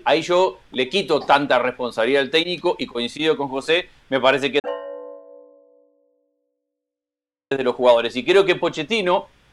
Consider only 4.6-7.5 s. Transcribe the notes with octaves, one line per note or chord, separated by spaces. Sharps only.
D4 B4 C#5 E5 A5 C6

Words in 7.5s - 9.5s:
es de los jugadores. Y creo que Pochettino